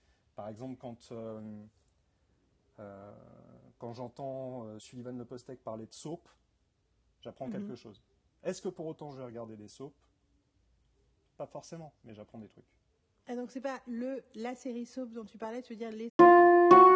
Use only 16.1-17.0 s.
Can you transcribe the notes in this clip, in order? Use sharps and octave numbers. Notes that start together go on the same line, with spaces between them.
F4
F#4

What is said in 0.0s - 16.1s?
Par exemple, quand, quand j'entends Sullivan Le Postec parler de soap, j'apprends Mhm. quelque chose. Est-ce que pour autant je vais regarder des soaps? Pas forcément, mais j'apprends des trucs. Et donc c'est pas le la série soap dont tu parlais, tu veux dire les